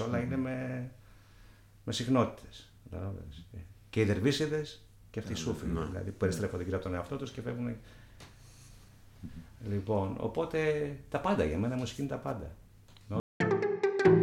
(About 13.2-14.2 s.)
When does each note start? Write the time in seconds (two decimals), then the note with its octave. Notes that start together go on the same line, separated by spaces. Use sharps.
13.40 A2 F3 A4
13.51 G4
13.62 G#4
13.83 G4
13.99 G4
14.05 A2 E3 G3 F#4